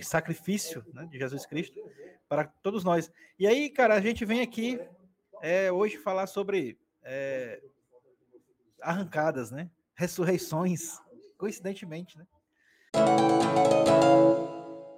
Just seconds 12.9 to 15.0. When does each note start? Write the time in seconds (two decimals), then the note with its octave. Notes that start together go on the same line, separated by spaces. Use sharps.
12.94 C#3 E3 A3 E5
13.07 F#5
13.18 G5
13.29 F#5
13.40 C#3 E3 A3 G5
13.56 F#5
13.65 E5
13.71 D#5
13.86 C#3 E3 A3 E5
14.02 F5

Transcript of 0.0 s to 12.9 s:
sacrifício né, de Jesus Cristo para todos nós. E aí, cara, a gente vem aqui é, hoje falar sobre é, arrancadas, né? Ressurreições coincidentemente, né?